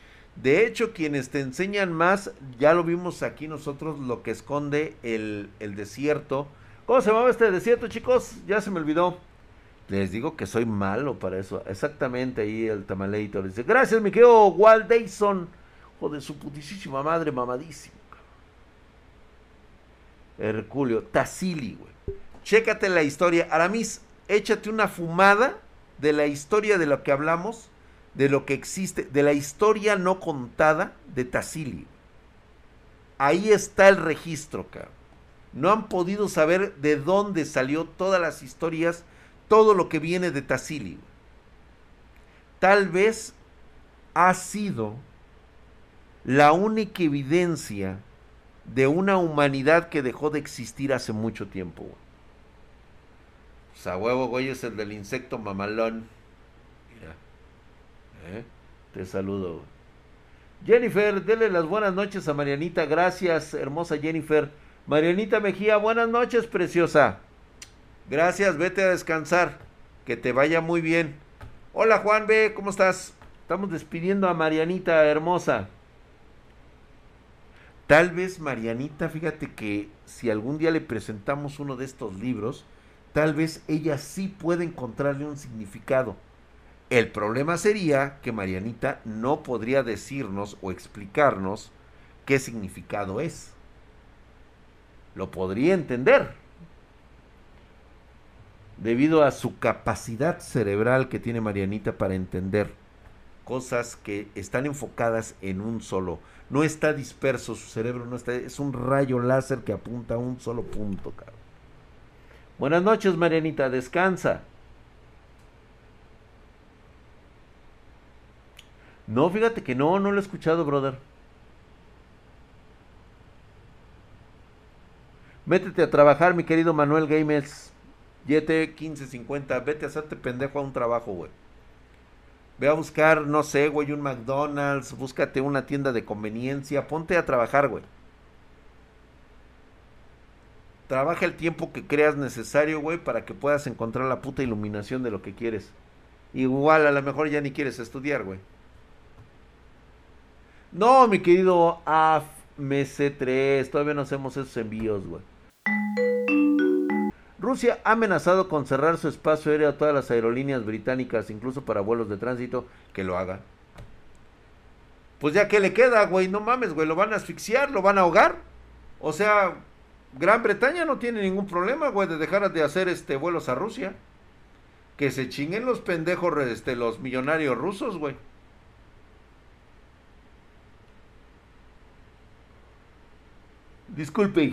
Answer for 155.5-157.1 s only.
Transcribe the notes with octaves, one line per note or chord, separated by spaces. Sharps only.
G#3
B4
D4
F#4
G#3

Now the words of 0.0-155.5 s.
De hecho, quienes te enseñan más, ya lo vimos aquí nosotros, lo que esconde el, desierto. ¿Cómo se llamaba este desierto, chicos? Ya se me olvidó. Les digo que soy malo para eso. Exactamente ahí el tamaleito. Dice, gracias, mi querido Walt Dayson de su putísima madre mamadísimo. Herculio, Tassili, güey. Chécate la historia. Aramis, échate una fumada de la historia de lo que hablamos, de lo que existe, de la historia no contada de Tassili. Ahí está el registro, cabrón. No han podido saber de dónde salió todas las historias, todo lo que viene de Tassili. Tal vez ha sido la única evidencia de una humanidad que dejó de existir hace mucho tiempo. Güey. Pues a huevo, güey, es el del insecto mamalón. ¿Eh? Te saludo. Jennifer, dele las buenas noches a Marianita. Gracias, hermosa Jennifer. Marianita Mejía, buenas noches, preciosa. Gracias, vete a descansar. Que te vaya muy bien. Hola Juan B, ¿cómo estás? Estamos despidiendo a Marianita, hermosa. Tal vez Marianita, fíjate que si algún día le presentamos uno de estos libros, tal vez ella sí puede encontrarle un significado. El problema sería que Marianita no podría decirnos o explicarnos qué significado es. Lo podría entender, debido a su capacidad cerebral que tiene Marianita para entender cosas que están enfocadas en un solo. No está disperso su cerebro, no está, es un rayo láser que apunta a un solo punto, cabrón. Buenas noches, Marianita, descansa. No, fíjate que no, no lo he escuchado, brother. Métete a trabajar, mi querido Manuel Gamers. YT 1550, vete a hacerte pendejo a un trabajo, güey. Ve a buscar, no sé, güey, un McDonald's, búscate una tienda de conveniencia, ponte a trabajar, güey. Trabaja el tiempo que creas necesario, güey, para que puedas encontrar la puta iluminación de lo que quieres. Igual a lo mejor ya ni quieres estudiar, güey. No, mi querido AFMC3, todavía no hacemos esos envíos, güey.